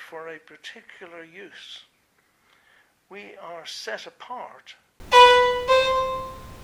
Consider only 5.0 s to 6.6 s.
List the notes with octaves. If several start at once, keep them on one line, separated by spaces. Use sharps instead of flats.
B4
C5